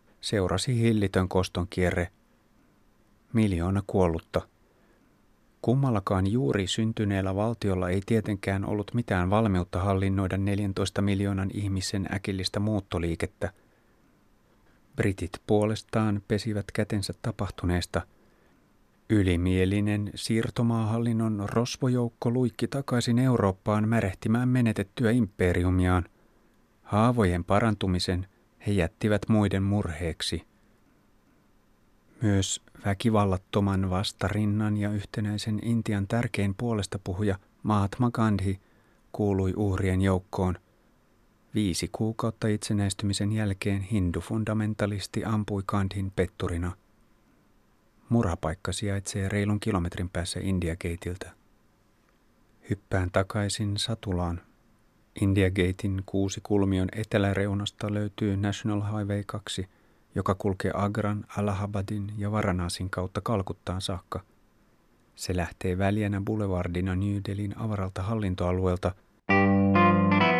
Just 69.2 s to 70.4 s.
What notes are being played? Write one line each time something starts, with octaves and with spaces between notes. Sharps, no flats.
G2 G4
F3 F4
D4
B3 E4